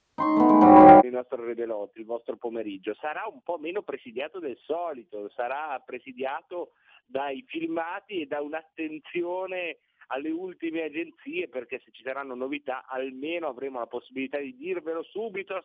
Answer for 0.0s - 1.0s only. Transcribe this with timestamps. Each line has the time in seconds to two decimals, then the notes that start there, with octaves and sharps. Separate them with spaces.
0.18 D#4 C6 C#6
0.36 A3 B3
0.49 G#3
0.61 G#2 F#3 G3 F#4
0.76 D#3 G3 F5 B5
0.89 F5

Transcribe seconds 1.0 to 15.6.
il nostro Rebelot, il vostro pomeriggio, sarà un po' meno presidiato del solito, sarà presidiato dai filmati e da un'attenzione alle ultime agenzie perché se ci saranno novità almeno avremo la possibilità di dirvelo subito.